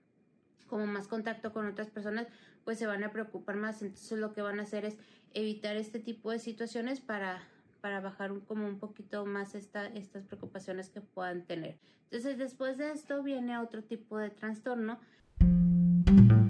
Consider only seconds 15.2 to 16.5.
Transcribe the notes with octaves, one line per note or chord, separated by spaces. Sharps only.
F3
G3
A#2
A2